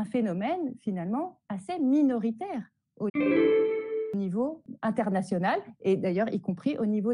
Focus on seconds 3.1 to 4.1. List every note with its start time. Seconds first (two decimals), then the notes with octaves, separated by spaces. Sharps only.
3.15 D4
3.20 C5
3.26 G4
3.31 E4
3.36 A4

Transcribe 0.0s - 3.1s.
phénomène finalement assez minoritaire au